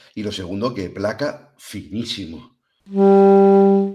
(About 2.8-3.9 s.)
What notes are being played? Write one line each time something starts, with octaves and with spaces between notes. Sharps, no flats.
G3